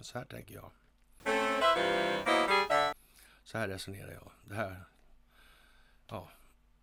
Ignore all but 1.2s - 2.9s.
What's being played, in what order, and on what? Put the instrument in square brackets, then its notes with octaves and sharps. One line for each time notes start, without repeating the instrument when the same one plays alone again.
[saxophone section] A3 C4 C#4
E4 B4 C5 E5
G2 C3 E3 G3 F4 B4
F#3 A#3 B3 E4 C5 D#5
G3 G#4
D3 E5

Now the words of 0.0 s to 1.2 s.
så här tänker jag.